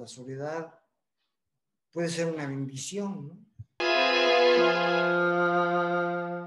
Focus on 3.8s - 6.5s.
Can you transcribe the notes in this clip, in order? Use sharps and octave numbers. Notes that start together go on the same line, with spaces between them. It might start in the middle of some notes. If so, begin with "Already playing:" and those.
Already playing: F4 G#4 B4 E5 G#5
C4
B3
F3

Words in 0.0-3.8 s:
La soledad puede ser una bendición, ¿no?